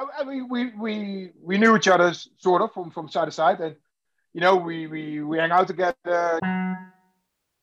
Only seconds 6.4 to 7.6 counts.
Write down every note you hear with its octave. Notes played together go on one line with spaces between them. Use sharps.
F#3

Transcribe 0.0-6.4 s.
I, I mean, we we we knew each other sort of from from side to side, and you know, we we we hang out together.